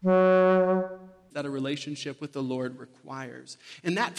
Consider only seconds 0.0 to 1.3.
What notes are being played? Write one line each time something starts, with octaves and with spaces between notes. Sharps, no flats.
F#3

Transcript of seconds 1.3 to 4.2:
that a relationship with the Lord requires. And that